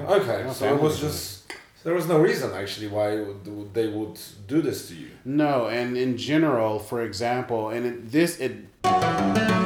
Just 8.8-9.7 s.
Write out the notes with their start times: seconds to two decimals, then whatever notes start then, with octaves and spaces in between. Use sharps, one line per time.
8.84 F#2 F4 F#4
9.02 E3
9.18 G2
9.35 A3
9.48 F#3